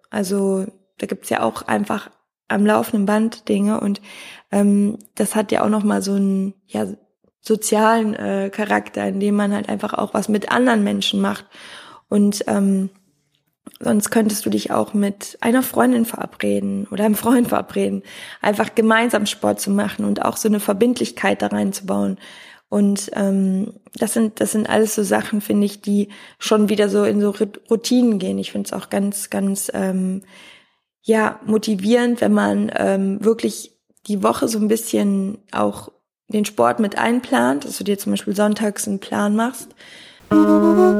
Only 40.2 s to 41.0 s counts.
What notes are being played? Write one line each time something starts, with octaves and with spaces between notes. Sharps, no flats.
G#3 D#4
D#4
E4
F#4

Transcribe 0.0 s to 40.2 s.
Also da gibt's ja auch einfach am laufenden Band Dinge und ähm, das hat ja auch noch mal so ein ja sozialen äh, Charakter, in dem man halt einfach auch was mit anderen Menschen macht. Und ähm, sonst könntest du dich auch mit einer Freundin verabreden oder einem Freund verabreden, einfach gemeinsam Sport zu machen und auch so eine Verbindlichkeit da reinzubauen. Und ähm, das sind das sind alles so Sachen, finde ich, die schon wieder so in so Routinen gehen. Ich finde es auch ganz ganz ähm, ja motivierend, wenn man ähm, wirklich die Woche so ein bisschen auch den Sport mit einplant, dass du dir zum Beispiel sonntags einen Plan machst,